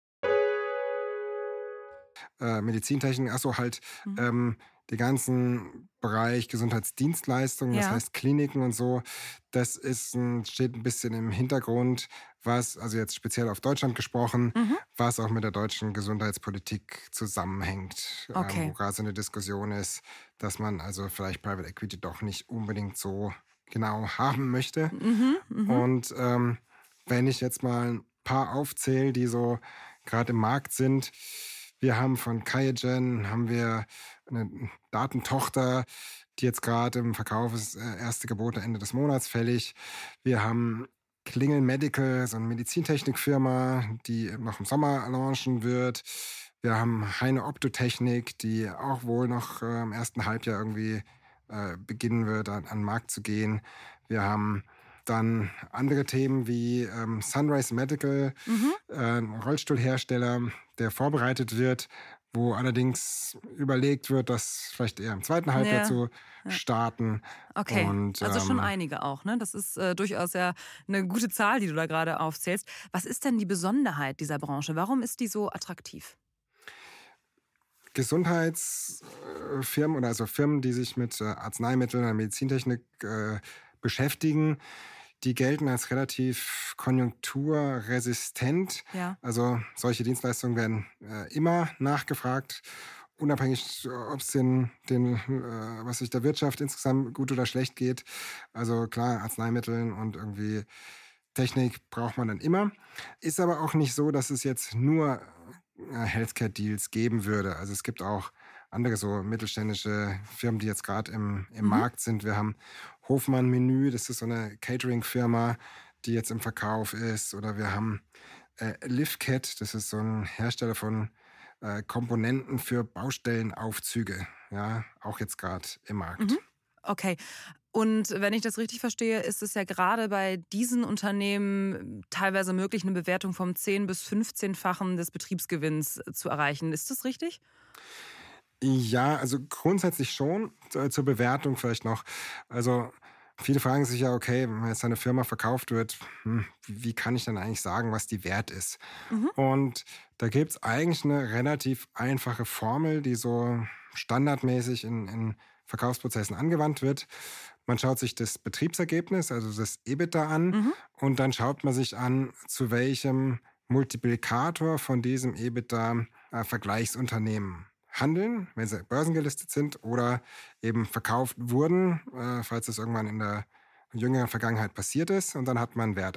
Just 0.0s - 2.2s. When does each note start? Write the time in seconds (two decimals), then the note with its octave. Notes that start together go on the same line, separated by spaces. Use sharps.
0.23 G#4 B4 C#5